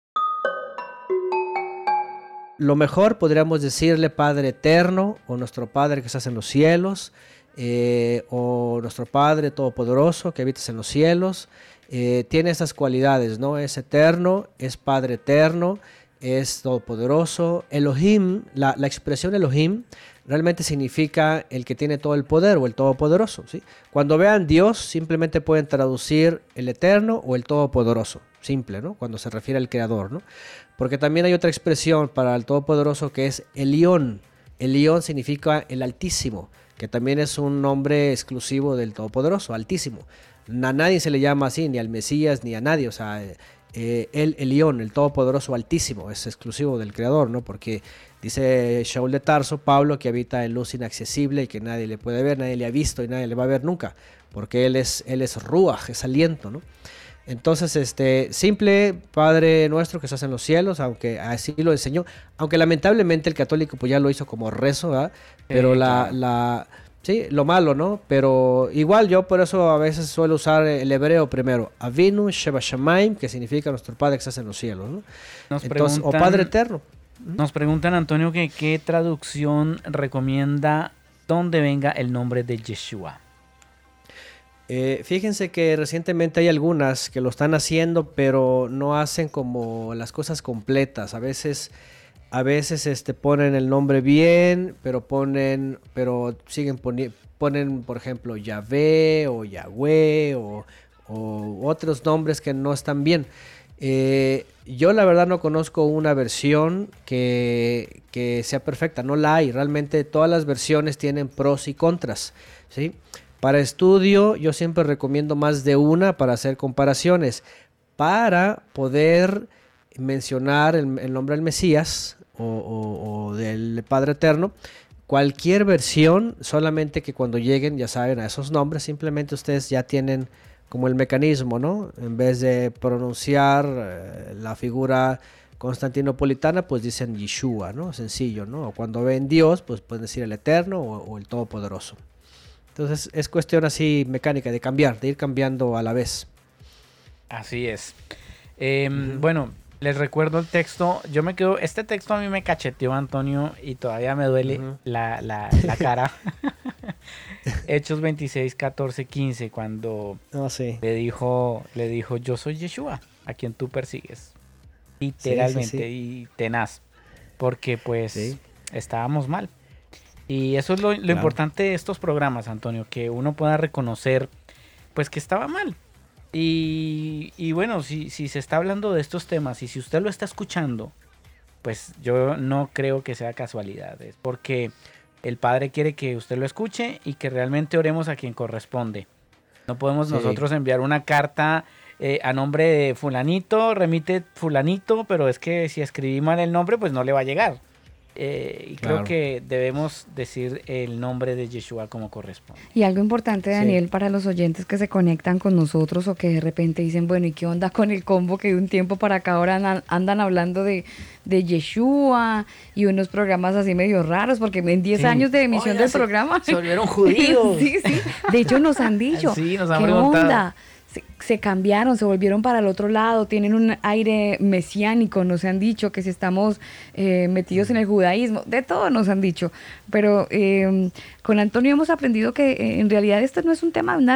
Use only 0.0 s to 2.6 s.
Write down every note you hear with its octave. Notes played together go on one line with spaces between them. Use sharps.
D#6
C#5
B5
F#4
A5
G5
G#5